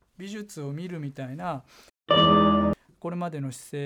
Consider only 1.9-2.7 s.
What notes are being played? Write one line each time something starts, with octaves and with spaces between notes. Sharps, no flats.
E2 G#3 D#4 D5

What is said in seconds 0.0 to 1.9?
美術を見るみたいな